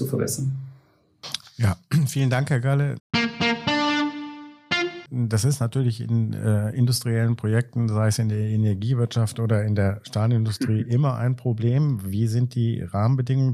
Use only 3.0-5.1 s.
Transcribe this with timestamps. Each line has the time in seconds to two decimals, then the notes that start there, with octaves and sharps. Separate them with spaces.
3.14 A#3
3.41 A#3
3.67 D4
4.72 F4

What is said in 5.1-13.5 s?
Das ist natürlich in äh, industriellen Projekten, sei es in der Energiewirtschaft oder in der Stahlindustrie, immer ein Problem. Wie sind die Rahmenbedingungen?